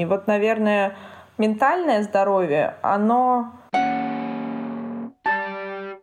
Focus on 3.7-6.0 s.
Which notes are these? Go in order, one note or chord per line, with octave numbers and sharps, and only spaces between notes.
A#2 C#4 F#5
G4 D5 A5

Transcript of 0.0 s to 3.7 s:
И вот, наверное, ментальное здоровье, оно